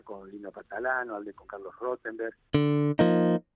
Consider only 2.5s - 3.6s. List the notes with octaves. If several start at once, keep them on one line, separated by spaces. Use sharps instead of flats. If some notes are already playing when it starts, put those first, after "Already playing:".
D3
F3 A#3 D#4